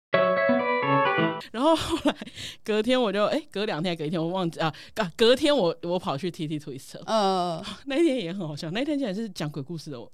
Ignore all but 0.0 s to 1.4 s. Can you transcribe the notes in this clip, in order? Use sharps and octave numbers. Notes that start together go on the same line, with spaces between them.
F#3 C#5 E5
C#5 E5
B3
B4 D5
C#3 A4 C#5
G4 B4
E3 A3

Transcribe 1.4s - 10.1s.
然后后来 隔天我就哎、隔两天隔一天我忘记啊，隔隔天我我跑去 TT Twister，嗯，那天也很好笑，那天竟然是讲鬼故事的